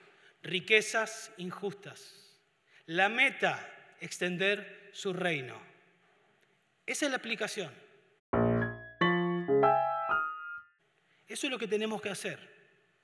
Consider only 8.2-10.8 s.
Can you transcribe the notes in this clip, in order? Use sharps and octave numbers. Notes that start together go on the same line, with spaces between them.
A#1
G#6
F3 C#6 A6 B6 F#7
C#3 G#3
E5 G5 G#5 E6
D#6 F6